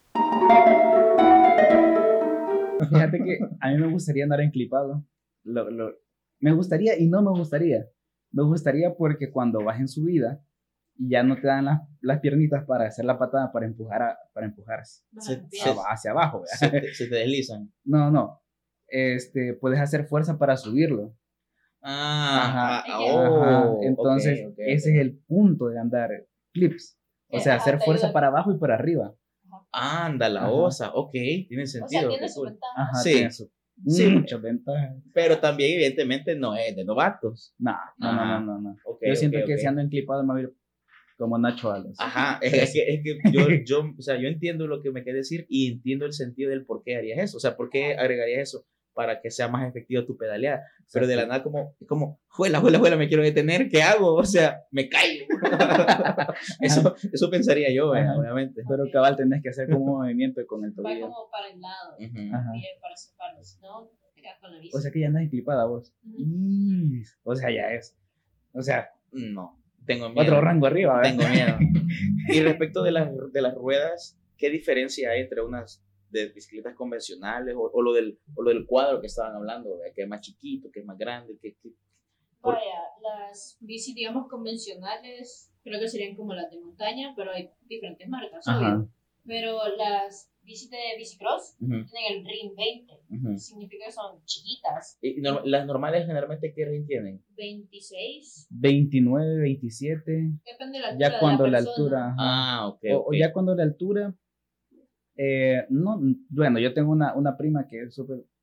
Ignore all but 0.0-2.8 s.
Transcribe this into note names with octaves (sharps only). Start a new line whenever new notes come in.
D#4 A#5
A#5
F#4 A4
F5
D#4 E5
F#4 A4
E4 F#5
A4 F5
D#5
E4 E5
A4
D#4
G4 A#4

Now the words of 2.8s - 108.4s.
Fíjate que a mí me gustaría andar enclipado. Lo, lo- me gustaría y no me gustaría. Me gustaría porque cuando vas en subida y ya no te dan las, las piernitas para hacer la patada para empujar, a- para empujar hacia, bajan Se- se- hacia abajo. Se te, se te deslizan. No, no. Este, puedes hacer fuerza para subirlo. Ah, Ajá. ah, oh, Ajá, Entonces, ok, ok. ese es el punto de andar clips. O Eh, sea, hacer fuerza para abajo y para arriba. Anda, la Ajá. osa, ok, tiene O sea, sentido. tiene su cool. ventaja. Ajá, Sí. tiene su- Sí. muchas ventajas. Pero también, evidentemente, no es de novatos. No, no, no, no, no, no. Ok, Yo siento ok, que ok. si ando enclipado me voy a ir como Nacho Alas. Ajá, es, que, es que yo, yo, o sea, yo entiendo lo que me quieres decir y entiendo el sentido del por qué harías eso. O sea, por qué agregarías eso para que sea más efectivo tu pedaleada. Pero de la nada, como, como, juela, juela, juela, me quiero detener, ¿qué hago? O sea, me caigo. eso, eso pensaría yo, eh, obviamente. Pero cabal tenés que hacer como un movimiento con el Va tobillo. como para el lado, Ujú. Ajá. bien para si no, te quedas con la. O sea que ya andas enclipada vos. Ujú. Y- O sea, ya es. O sea, No, tengo miedo. otro rango arriba, ¿verdad? Tengo miedo. Y respecto de las, de las ruedas, ¿qué diferencia hay entre unas de bicicletas convencionales o, o lo, del, o lo del cuadro que estaban hablando? ¿verdad? Que es más chiquito, que es más grande, que, que- por- Vaya, las bicis, digamos, convencionales, creo que serían como las de montaña, pero hay diferentes marcas, Ajá. obvio. Pero las bicis de bicicross Ujú, tienen el RIN 20, ujú. significa que son chiquitas. Y no- las normales generalmente, ¿qué ring tienen? 26, 29, 27. depende de la altura. Ya cuando de la la, altura. ajá. Ah, ok. O, ok. o ya cuando la altura. eh, no, bueno, yo tengo una, una prima que es súper